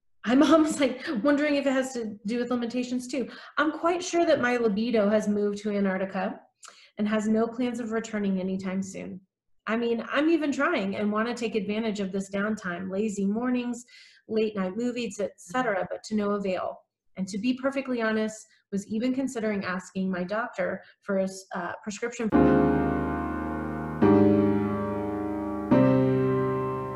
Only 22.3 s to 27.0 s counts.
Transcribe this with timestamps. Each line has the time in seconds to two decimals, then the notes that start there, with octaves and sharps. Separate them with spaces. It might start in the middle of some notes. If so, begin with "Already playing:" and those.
22.32 D#2 D3 G#3 C4 F4
24.02 G#2 G3 D4
25.71 C3 G3 C4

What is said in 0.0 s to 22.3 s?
I'm almost like wondering if it has to do with limitations too. I'm quite sure that my libido has moved to Antarctica and has no plans of returning anytime soon. I mean, I'm even trying and want to take advantage of this downtime, lazy mornings, late night movies, etc., but to no avail and to be perfectly honest, was even considering asking my doctor for a uh, prescription